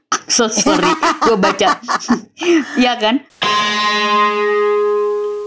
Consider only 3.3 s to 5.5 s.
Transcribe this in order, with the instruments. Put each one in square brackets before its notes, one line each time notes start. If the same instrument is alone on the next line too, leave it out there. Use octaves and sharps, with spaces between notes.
[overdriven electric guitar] G#4 C6